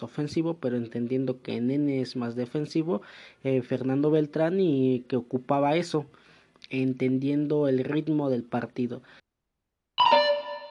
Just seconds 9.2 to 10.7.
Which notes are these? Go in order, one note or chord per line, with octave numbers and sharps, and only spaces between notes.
B5
A#5
D5